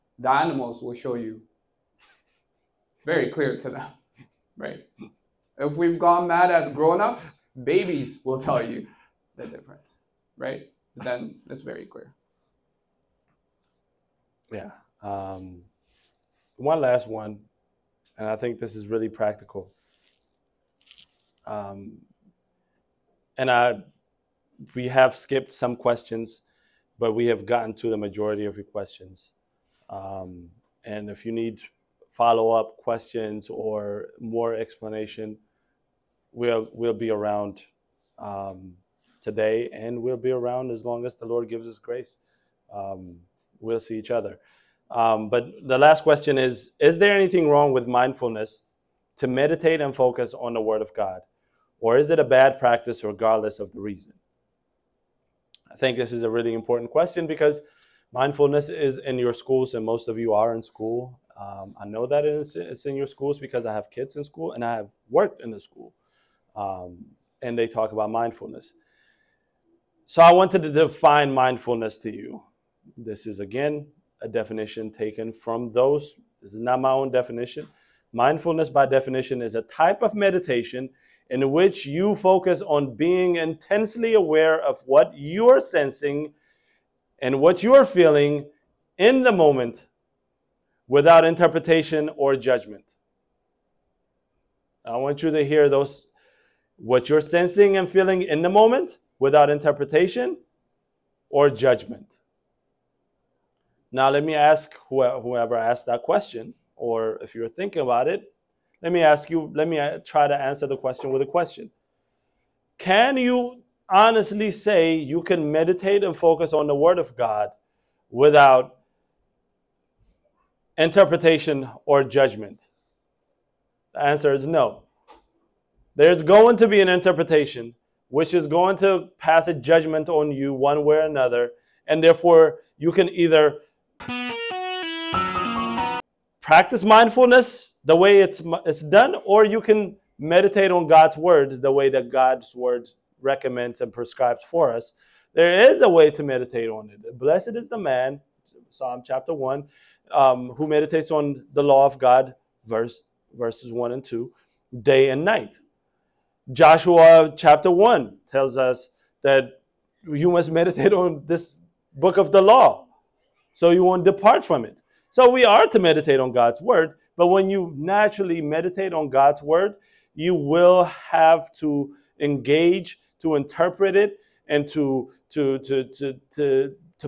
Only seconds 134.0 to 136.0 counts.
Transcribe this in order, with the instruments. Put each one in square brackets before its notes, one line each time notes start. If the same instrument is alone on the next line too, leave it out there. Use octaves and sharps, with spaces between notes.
[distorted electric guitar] B3
A#4
F#4
E4
[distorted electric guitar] F#3 [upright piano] E6
[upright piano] D#6
[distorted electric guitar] A#3
[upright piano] C#6
[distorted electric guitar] B3 [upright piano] A#5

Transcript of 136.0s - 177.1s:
practice mindfulness the way it's, it's done, or you can meditate on God's word the way that God's word recommends and prescribes for us. There is a way to meditate on it. Blessed is the man, Psalm chapter 1, um, who meditates on the law of God, verse, verses 1 and 2, day and night. Joshua chapter 1 tells us that you must meditate on this book of the law so you won't depart from it. So we are to meditate on God's word, but when you naturally meditate on God's word, you will have to engage to interpret it and to to to to to, to